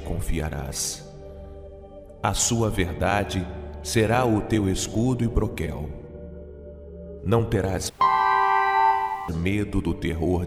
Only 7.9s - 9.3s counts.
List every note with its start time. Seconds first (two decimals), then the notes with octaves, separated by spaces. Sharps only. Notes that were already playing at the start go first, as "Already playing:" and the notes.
8.01 G4 A5 B5 C6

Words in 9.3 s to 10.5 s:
medo do terror